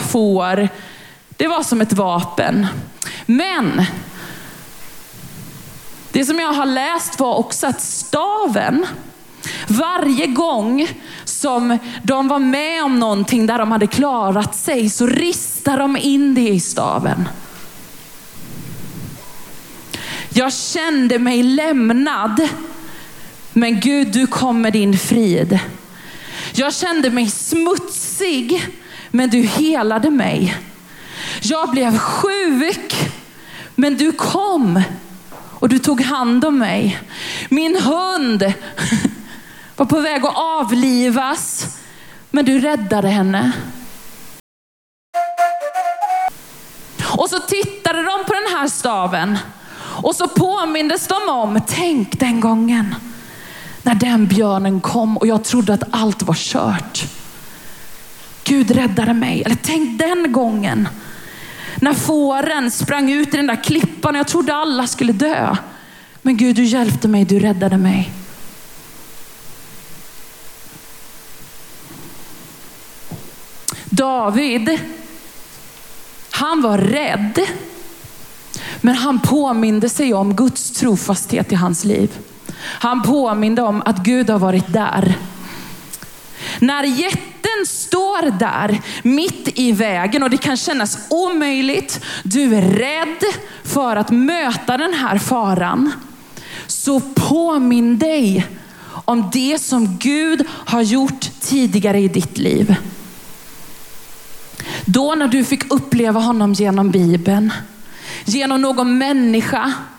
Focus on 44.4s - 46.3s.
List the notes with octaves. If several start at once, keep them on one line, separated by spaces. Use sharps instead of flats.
F5
F5
D5
F#5
F5
G#5
F#5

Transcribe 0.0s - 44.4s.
får. Det var som ett vapen. Men det som jag har läst var också att staven, varje gång som de var med om någonting där de hade klarat sig så ristade de in det i staven. Jag kände mig lämnad, men Gud du kom med din frid. Jag kände mig smutsig, men du helade mig. Jag blev sjuk, men du kom och du tog hand om mig. Min hund var på väg att avlivas, men du räddade henne.